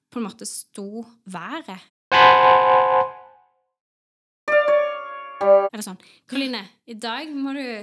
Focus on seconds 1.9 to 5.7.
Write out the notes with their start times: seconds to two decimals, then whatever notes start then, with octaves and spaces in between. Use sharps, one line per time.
2.12 C5 F#5 G#5 A5 B5 C6
4.48 D5 F5
4.68 C#5
5.41 G3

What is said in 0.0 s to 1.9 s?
på en måte sto været.